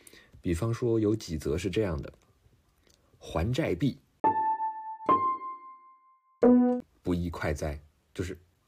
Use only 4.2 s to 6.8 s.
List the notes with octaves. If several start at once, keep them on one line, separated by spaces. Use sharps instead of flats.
A5
C6
B3